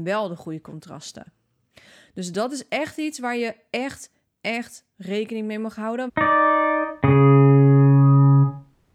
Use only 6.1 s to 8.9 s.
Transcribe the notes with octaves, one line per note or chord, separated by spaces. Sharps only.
D#4 D5
C#3 G#4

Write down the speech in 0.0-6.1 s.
wel de goede contrasten. Dus dat is echt iets waar je echt echt rekening mee mag houden.